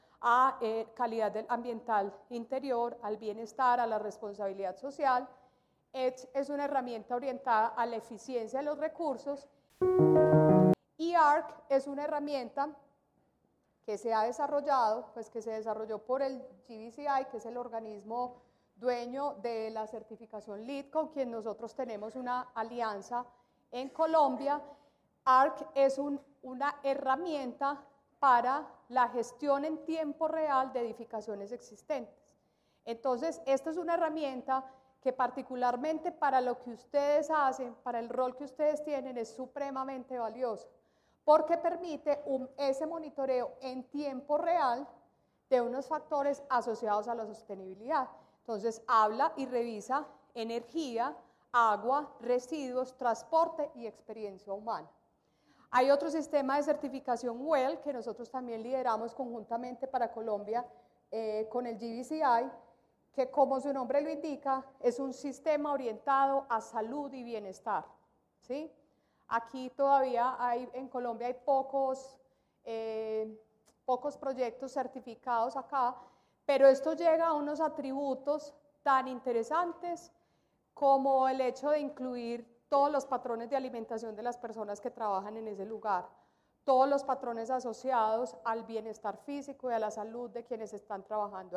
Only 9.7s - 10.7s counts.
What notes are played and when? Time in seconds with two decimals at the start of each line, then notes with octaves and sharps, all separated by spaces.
9.81 F#4
9.99 D#3
10.16 D#4
10.32 D#3
10.49 F#3